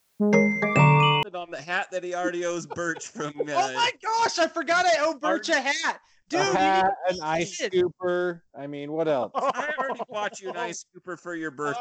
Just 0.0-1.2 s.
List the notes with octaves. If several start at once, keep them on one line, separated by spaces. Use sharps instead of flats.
G#3
C#4 A#4 D#6 C7
G#3 D6
B1 D3 A#5 C#6 D6 E7
D#7 F#7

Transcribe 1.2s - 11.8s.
nothing on the hat that he already owes Birch from. Uh, Oh my gosh, I forgot I owe Birch a hat. Dude, a you hat, an ice scooper. I mean, what else? I already bought you an ice scooper for your birthday.